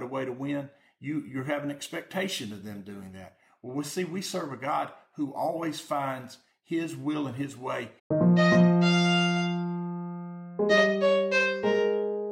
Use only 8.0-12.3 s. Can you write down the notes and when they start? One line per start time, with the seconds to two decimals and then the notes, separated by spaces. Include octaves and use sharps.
8.10 D#3
8.21 F3
8.37 D#5
8.52 F3
8.83 F5
10.59 G#3
10.70 G3 D#5
11.01 C#5
11.32 C5
11.63 G#3 A#4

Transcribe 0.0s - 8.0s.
a way to win, you, you have an expectation of them doing that. Well, we see we serve a God who always finds his will and his way